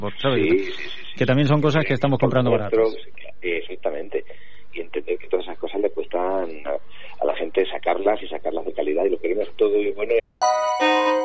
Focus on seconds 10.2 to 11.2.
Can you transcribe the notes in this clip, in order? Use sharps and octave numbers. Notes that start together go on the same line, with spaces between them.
D#5 F#5 B5
D#4 C5